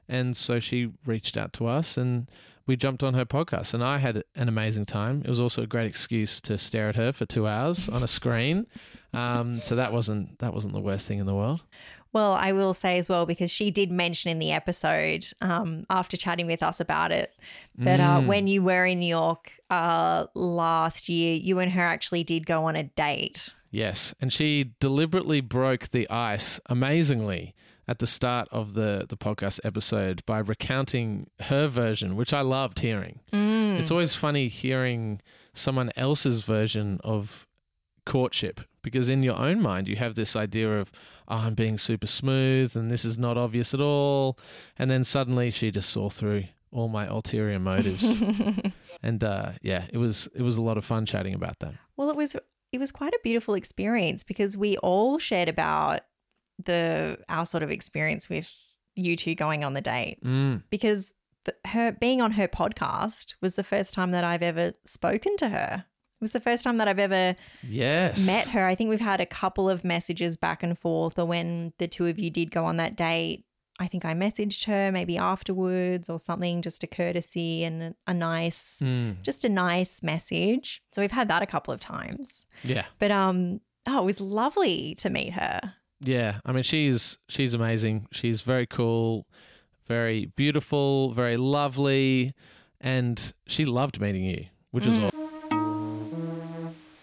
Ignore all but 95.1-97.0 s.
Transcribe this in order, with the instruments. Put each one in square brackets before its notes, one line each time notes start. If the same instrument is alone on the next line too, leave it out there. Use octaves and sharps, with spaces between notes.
[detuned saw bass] D#4
[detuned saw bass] A2 [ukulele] D#4
[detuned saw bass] E3